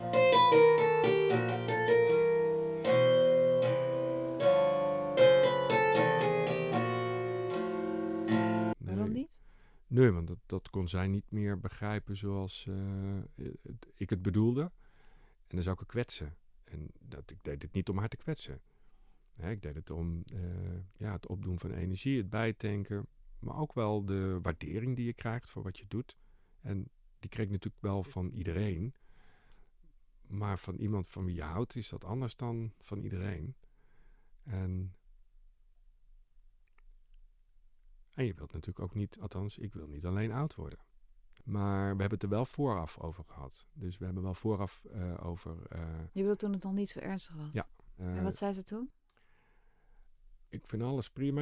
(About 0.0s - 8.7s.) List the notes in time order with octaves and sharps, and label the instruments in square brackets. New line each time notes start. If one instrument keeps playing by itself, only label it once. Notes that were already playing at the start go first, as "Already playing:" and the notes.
Already playing: [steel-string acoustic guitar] A#2 F3
C5
B4
F#2 D#3 A#4
A4
G4
A#2 F3 F#4
G4
A4
A#4
G2 E3
E2 B2 C5
E2 C3 E3
G2 D3 F3 C#5
F#2 C#3 F3 C5
B4
A4
E2 C3 D#3 A4
G#4
G4
A#2 F3 F#4
A2 F3
A2 F3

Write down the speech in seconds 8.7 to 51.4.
Nee. Waarom niet? Nee, want dat, dat kon zij niet meer begrijpen zoals uh, ik het bedoelde. En dan zou ik haar kwetsen. En dat, ik deed het niet om haar te kwetsen. Ik deed het om uh, ja, het opdoen van energie, het bijtanken. Maar ook wel de waardering die je krijgt voor wat je doet. En die kreeg ik natuurlijk wel van iedereen. Maar van iemand van wie je houdt is dat anders dan van iedereen. En, en je wilt natuurlijk ook niet, althans, ik wil niet alleen oud worden. Maar we hebben het er wel vooraf over gehad. Dus we hebben wel vooraf uh, over. Uh, je bedoelt toen het nog niet zo ernstig was? Ja. Uh, en wat zei ze toen? Ik vind alles prima.